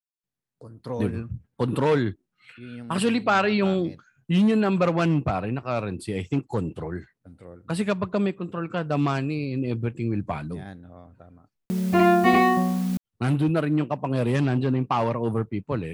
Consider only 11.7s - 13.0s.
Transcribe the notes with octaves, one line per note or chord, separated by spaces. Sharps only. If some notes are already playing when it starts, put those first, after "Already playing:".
Already playing: F#3 A3
F#3 F4
B3 F#4
F#3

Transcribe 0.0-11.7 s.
control. Control. Yun yung Actually, pare, yung-. Yun yung number one pare na currency, I think control. Control. Kasi kapag ka may control ka, the money and everything will follow. Yan, oo, tama.